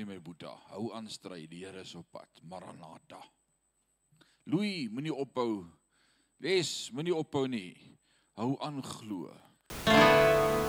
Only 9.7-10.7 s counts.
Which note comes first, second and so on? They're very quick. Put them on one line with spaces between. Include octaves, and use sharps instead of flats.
A3 F4 D3 E4 B3